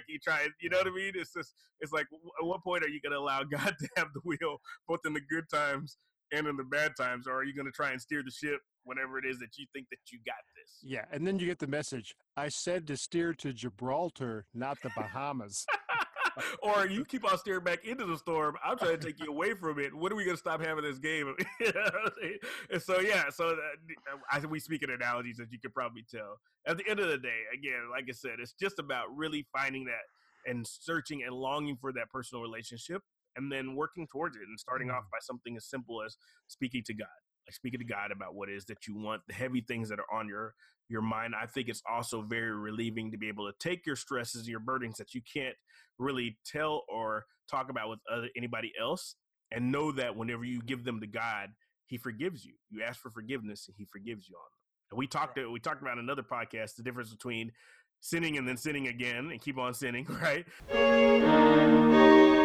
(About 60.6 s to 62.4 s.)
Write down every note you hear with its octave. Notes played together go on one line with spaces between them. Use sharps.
A#3 G#4 C#5
D#3 A#3 D4 D#4
D#4 G4 C#5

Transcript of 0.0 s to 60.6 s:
You try it. You know what I mean? It's just, it's like, at what point are you going to allow God to have the wheel, both in the good times and in the bad times, or are you going to try and steer the ship whenever it is that you think that you got this? Yeah, and then you get the message. I said to steer to Gibraltar, not the Bahamas. or you keep on steering back into the storm. I'm trying to take you away from it. When are we going to stop having this game? and so, yeah, so uh, I we speak in analogies that you could probably tell. At the end of the day, again, like I said, it's just about really finding that and searching and longing for that personal relationship and then working towards it and starting off mm. by something as simple as speaking to God like speaking to God about what it is that you want, the heavy things that are on your your mind. I think it's also very relieving to be able to take your stresses, your burdens that you can't really tell or talk about with other, anybody else, and know that whenever you give them to God, He forgives you. You ask for forgiveness, and He forgives you on them. And we talked we talked about another podcast the difference between sinning and then sinning again and keep on sinning, right?